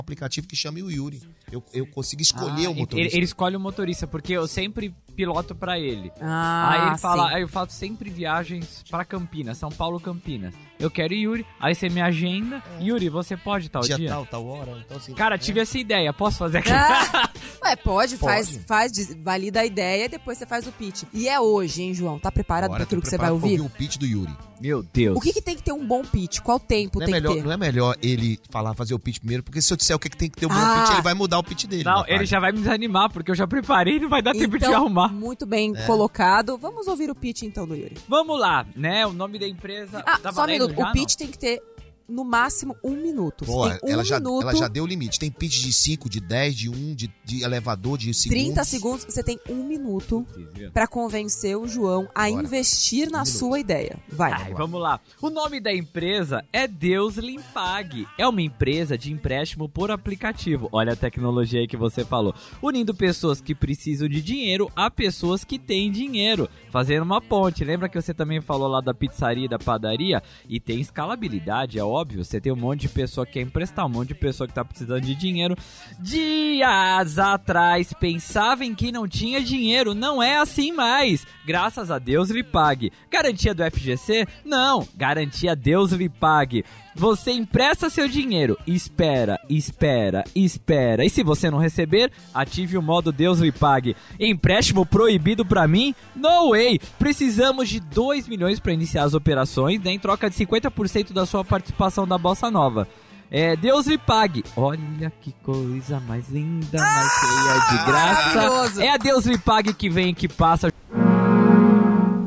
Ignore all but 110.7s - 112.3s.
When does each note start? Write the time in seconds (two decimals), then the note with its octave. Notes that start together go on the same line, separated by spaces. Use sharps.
110.92 A#2 F3 F#3 G#3 A#3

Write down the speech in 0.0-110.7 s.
aplicativo que chama o Yuri. Eu, eu consigo escolher Ah, o ele- motorista. Ele, escolhe o motorista, porque eu sempre piloto pra ele. Ah, aí ele fala, sim. aí eu faço sempre viagens pra Campinas, São Paulo, Campinas. Eu quero Yuri, aí você me agenda. Yuri, você pode tal dia? dia tal, tal hora. Então, assim, Cara, tive essa ideia, posso fazer aqui? Ah, ué, pode, faz, Pode. faz, diz- valida a ideia e depois você faz o pitch. E é hoje, hein, João? Tá preparado Agora para aquilo tô que você vai pra ouvir? o pitch do Yuri. Meu Deus. O que, que tem que ter um bom pitch? Qual tempo Não é, tem melhor, que ter? não é melhor ele falar, fazer o pitch primeiro, porque se eu disser o que, que tem que ter o bom Ah. pitch, ele vai mudar o pitch dele. Não, ele já vai me desanimar, porque eu já preparei e não vai dar tempo de Então, arrumar. Muito bem É. colocado. Vamos ouvir o pitch então do Yuri. Vamos lá, né? O nome da empresa. Ah, tá só um minuto. já, O pitch tem que ter no máximo um minuto. Um ela, já, minuto, ela já deu o limite. Tem pitch de 5, de 10, de 1, de, de elevador, de segundos. 30 segundos. Você tem um minuto pra convencer o João a Bora. investir na Um minuto. sua ideia. Vai. Ai, vamos lá. O nome da empresa é Deus Limpag. É uma empresa de empréstimo por aplicativo. Olha a tecnologia aí que você falou. Unindo pessoas que precisam de dinheiro a pessoas que têm dinheiro. Fazendo uma ponte. Lembra que você também falou lá da pizzaria e da padaria? E tem escalabilidade, é óbvio. Você tem um monte de pessoa que quer emprestar, um monte de pessoa que tá precisando de dinheiro. Dias atrás pensava em que não tinha dinheiro. Não é assim mais. Graças a Deus lhe pague. Garantia do FGC? Não. Garantia Deus lhe pague. Você empresta seu dinheiro, espera, espera, espera. E se você não receber, ative o modo Deus lhe pague. Empréstimo proibido pra mim? No way! Precisamos de 2 milhões pra iniciar as operações, né, em troca de 50% da sua participação da Bossa Nova. É, Deus lhe pague. Olha que coisa mais linda, mais cheia de graça. Maravilhoso. É a Deus lhe pague que vem e que passa.